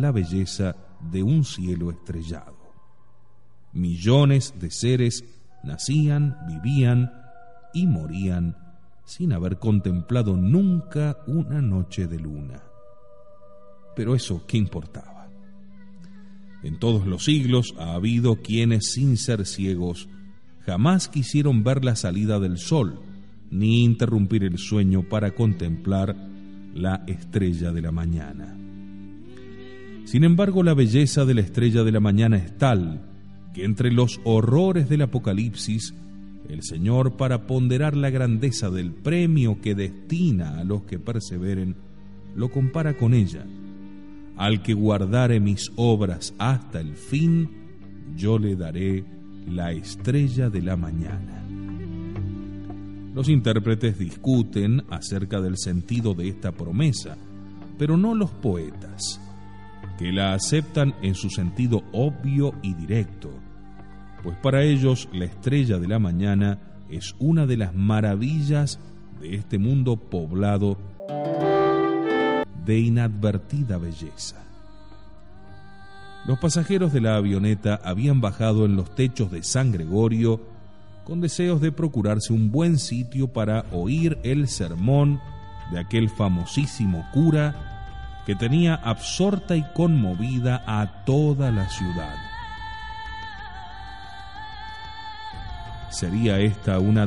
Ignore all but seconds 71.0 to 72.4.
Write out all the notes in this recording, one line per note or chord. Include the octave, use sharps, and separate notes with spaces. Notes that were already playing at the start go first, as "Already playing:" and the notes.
Already playing: G3
D3
E3
D3
E3 G4
A4
C4
D4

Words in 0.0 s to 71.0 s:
la belleza de un cielo estrellado. Millones de seres nacían, vivían y morían sin haber contemplado nunca una noche de luna. Pero eso, ¿qué importaba? En todos los siglos ha habido quienes, sin ser ciegos, jamás quisieron ver la salida del sol, ni interrumpir el sueño para contemplar la estrella de la mañana. Sin embargo, la belleza de la estrella de la mañana es tal que entre los horrores del Apocalipsis, el Señor, para ponderar la grandeza del premio que destina a los que perseveren, lo compara con ella. Al que guardare mis obras hasta el fin, yo le daré la estrella de la mañana. Los intérpretes discuten acerca del sentido de esta promesa, pero no los poetas que la aceptan en su sentido obvio y directo, pues para ellos la estrella de la mañana es una de las maravillas de este mundo poblado